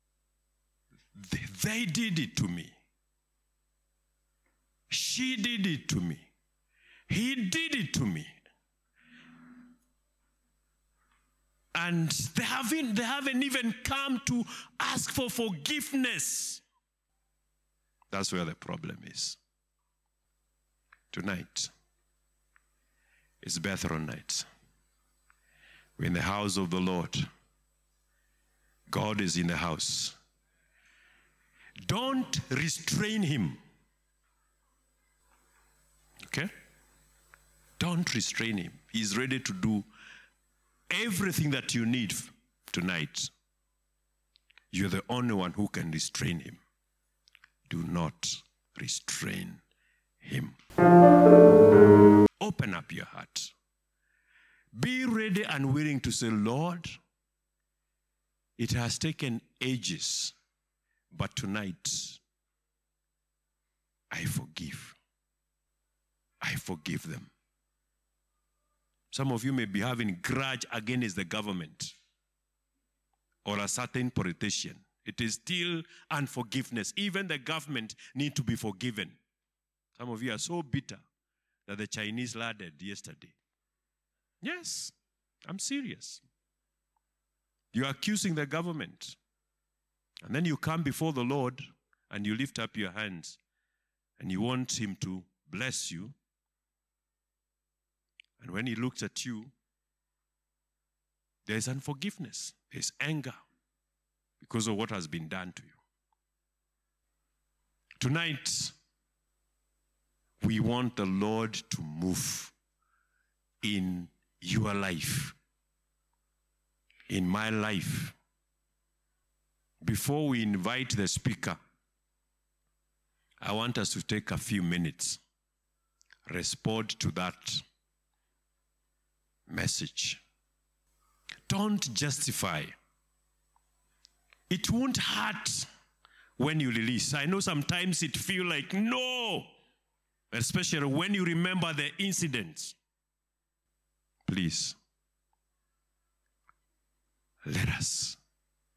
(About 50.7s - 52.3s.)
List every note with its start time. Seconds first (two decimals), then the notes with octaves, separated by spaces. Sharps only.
50.78 F3
51.02 D4
51.26 A3
51.48 G#2
51.72 G#2
51.95 G#3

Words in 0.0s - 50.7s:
they did it to me. She did it to me. He did it to me. And they haven't, they haven't even come to ask for forgiveness. That's where the problem is. Tonight is Bethel night. We're in the house of the Lord. God is in the house. Don't restrain him. Okay? Don't restrain him. He's ready to do everything that you need tonight. You're the only one who can restrain him. Do not restrain him.